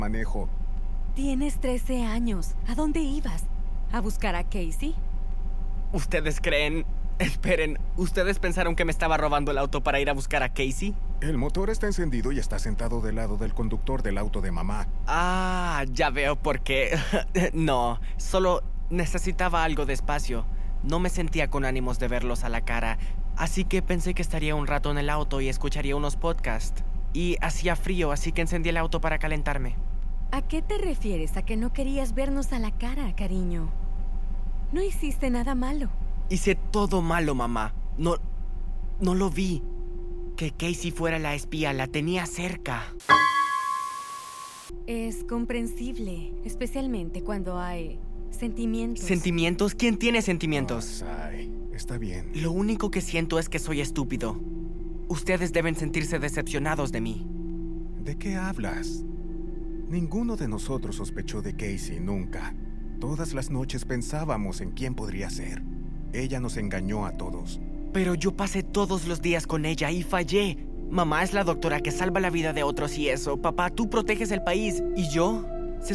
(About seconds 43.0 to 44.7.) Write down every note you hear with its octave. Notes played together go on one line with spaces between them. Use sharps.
C6 C#6 G#6 B6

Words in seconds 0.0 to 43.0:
manejo. Tienes 13 años. ¿A dónde ibas? ¿A buscar a Casey? ¿Ustedes creen Esperen, ¿ustedes pensaron que me estaba robando el auto para ir a buscar a Casey? El motor está encendido y está sentado del lado del conductor del auto de mamá. Ah, ya veo por qué. no, solo necesitaba algo de espacio. No me sentía con ánimos de verlos a la cara, así que pensé que estaría un rato en el auto y escucharía unos podcasts. Y hacía frío, así que encendí el auto para calentarme. ¿A qué te refieres a que no querías vernos a la cara, cariño? No hiciste nada malo. Hice todo malo, mamá. No. No lo vi. Que Casey fuera la espía, la tenía cerca.